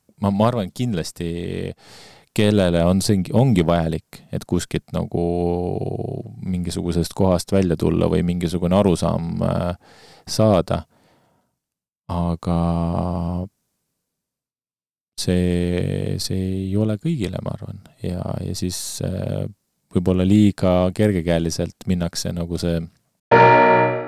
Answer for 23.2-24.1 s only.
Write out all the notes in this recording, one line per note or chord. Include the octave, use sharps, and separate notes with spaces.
B1 A#4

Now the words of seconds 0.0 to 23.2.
ma, ma arvan, kindlasti kellele on see, ongi vajalik, et kuskilt nagu mingisugusest kohast välja tulla või mingisugune arusaam äh, saada. Aga see, see ei ole kõigile, ma arvan, ja, ja siis äh, võib-olla liiga kergekäeliselt minnakse nagu see,